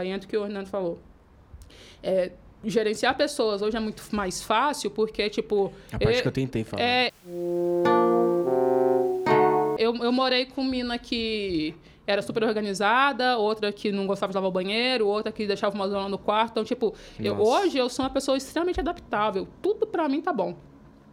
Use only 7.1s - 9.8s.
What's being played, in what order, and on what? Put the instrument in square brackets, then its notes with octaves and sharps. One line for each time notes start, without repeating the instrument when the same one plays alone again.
[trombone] F3
[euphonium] A#3 [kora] D4
[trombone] C3 [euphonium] F#4
[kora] D3 A3 D#4 [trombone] F#4